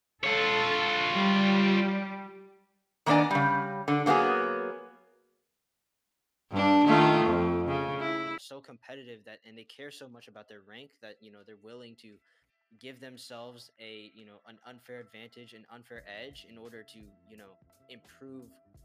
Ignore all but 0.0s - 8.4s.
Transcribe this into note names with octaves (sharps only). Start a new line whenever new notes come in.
F4 A4 C#5
G3
D#3 A#3 B3 D4 D5 G#5
C#3 G3
D3
F#3 A#3 B3 F#4 G#4
G2 D4
D#3 A3 F4
F2
C#3
E4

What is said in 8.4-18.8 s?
so competitive that and they care so much about their rank that you know they're willing to give themselves a you know an unfair advantage an unfair edge in order to you know improve